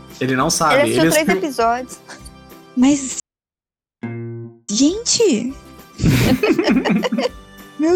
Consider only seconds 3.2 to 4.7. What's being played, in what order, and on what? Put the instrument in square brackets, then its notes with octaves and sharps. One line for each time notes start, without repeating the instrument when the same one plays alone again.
[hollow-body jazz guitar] A#2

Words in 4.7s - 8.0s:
gente... Meu